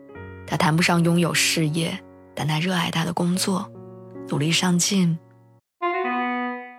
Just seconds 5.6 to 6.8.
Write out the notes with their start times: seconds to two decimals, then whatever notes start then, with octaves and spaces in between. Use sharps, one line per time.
5.82 F4
5.93 F#4
6.04 B3